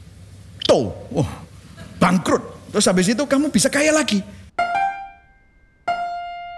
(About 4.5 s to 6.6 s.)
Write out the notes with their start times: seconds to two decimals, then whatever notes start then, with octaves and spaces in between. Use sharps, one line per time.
4.59 F5
4.75 G5
5.88 F5